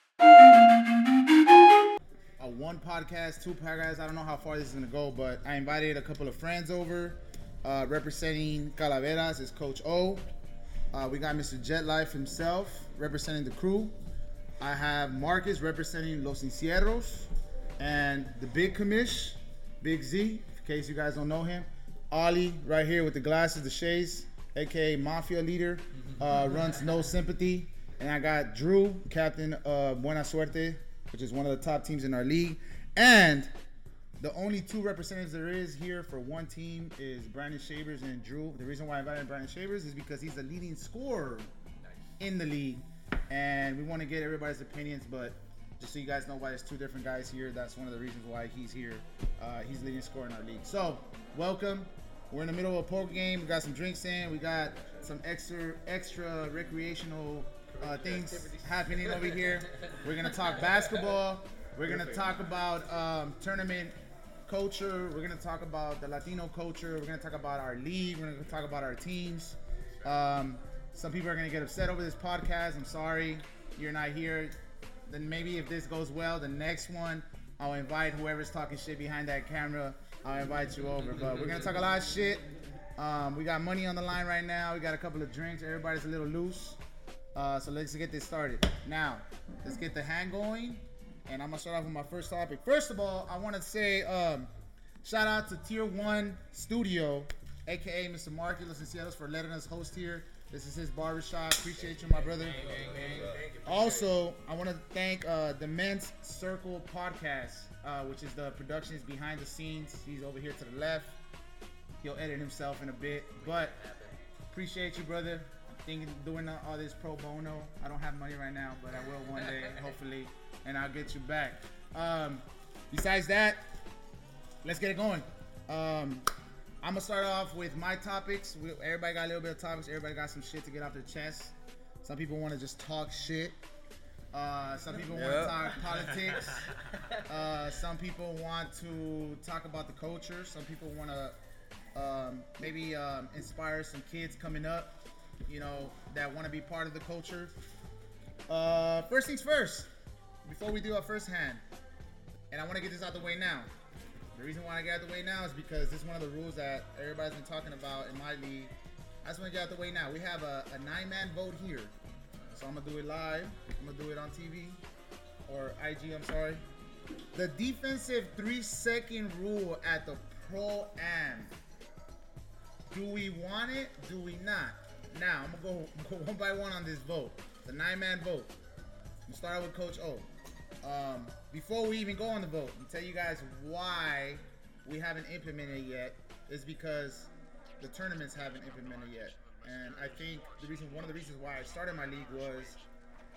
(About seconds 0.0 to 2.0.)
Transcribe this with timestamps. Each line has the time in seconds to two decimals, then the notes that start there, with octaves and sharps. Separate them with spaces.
0.21 D#4 F5
0.38 C4
0.53 A#3
0.68 A#3
0.85 A#3
1.05 C4
1.27 D#4
1.47 F4 G#5
1.69 G#4